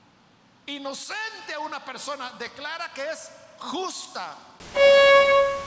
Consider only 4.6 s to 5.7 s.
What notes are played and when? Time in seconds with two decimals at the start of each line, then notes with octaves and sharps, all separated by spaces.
4.76 C#5